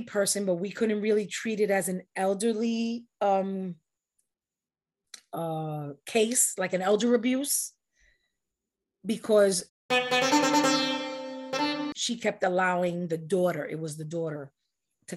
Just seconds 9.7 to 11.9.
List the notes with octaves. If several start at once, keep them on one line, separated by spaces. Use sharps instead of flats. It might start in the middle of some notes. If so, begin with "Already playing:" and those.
B3
B3
C4
D4
C4
D4
C4
C4
D4